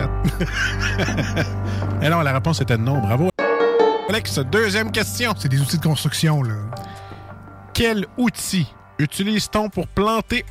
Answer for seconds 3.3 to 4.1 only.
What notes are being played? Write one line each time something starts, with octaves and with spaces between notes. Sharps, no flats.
E3 A#3 D4 C#5
A#4
A4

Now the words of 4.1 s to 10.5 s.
Alex. Deuxième question. C'est des outils de construction, là. Quel outil utilise-t-on pour planter